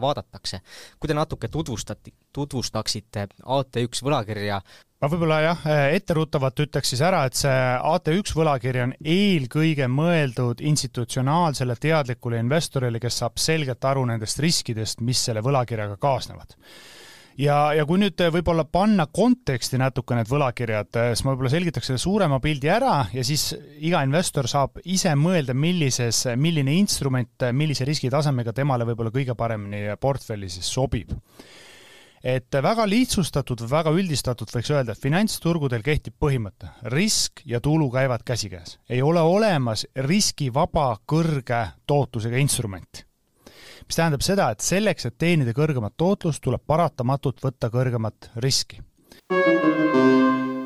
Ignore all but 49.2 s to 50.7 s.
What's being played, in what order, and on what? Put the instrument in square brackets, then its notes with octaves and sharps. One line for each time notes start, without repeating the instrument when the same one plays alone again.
[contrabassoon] F#3 [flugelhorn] C#5
[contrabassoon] E3
[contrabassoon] D#3 [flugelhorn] C5
[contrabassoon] D#3
C3